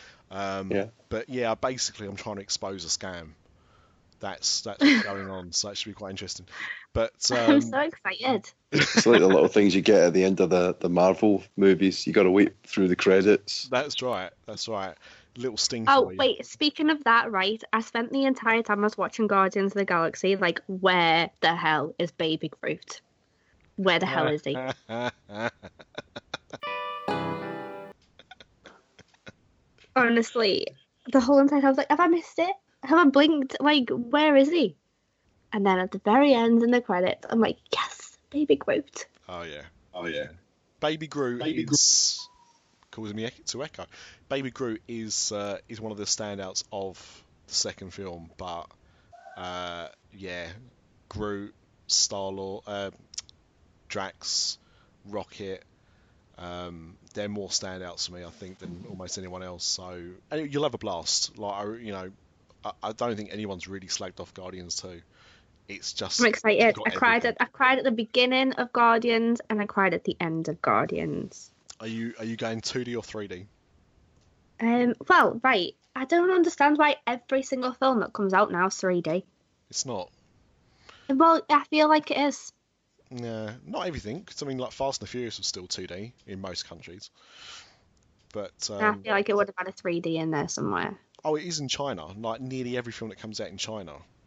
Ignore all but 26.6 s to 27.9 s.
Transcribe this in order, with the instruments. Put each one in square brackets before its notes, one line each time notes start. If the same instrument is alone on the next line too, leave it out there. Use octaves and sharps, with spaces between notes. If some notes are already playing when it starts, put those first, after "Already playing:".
[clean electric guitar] B4 D5
[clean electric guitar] G2 C3 E3 [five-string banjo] G#4 B4
[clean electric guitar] G3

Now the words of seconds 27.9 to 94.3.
Honestly, the whole entire time I was like, have I missed it? Have I blinked? Like, where is he? And then at the very end in the credits, I'm like, yes, Baby Groot. Oh yeah, Oh, yeah. Baby Groot is causing me to echo. Baby Groot is uh, is one of the standouts of the second film, but uh, yeah, Groot, Star Lord, uh, Drax, Rocket. Um, they're more standouts to me, I think, than almost anyone else. So and you'll have a blast. Like I, you know, I, I don't think anyone's really slagged off Guardians 2. It's just I'm excited. I cried everything. at I cried at the beginning of Guardians and I cried at the end of Guardians. Are you are you going 2D or 3D? Um, well, right. I don't understand why every single film that comes out now is 3D. It's not. Well, I feel like it is. Yeah, not everything. I mean, like Fast and the Furious was still 2D in most countries. But I um, feel like it would have had a 3D in there somewhere. oh, it is in China. Like nearly every film that comes out in China